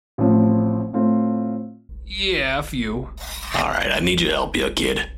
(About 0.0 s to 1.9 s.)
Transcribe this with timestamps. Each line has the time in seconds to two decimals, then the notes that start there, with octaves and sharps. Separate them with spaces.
0.18 A1 A2 F3 C4
0.93 A2 A3 C4 F4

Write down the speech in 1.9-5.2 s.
Yeah, a few. Alright, I need you to help your kid.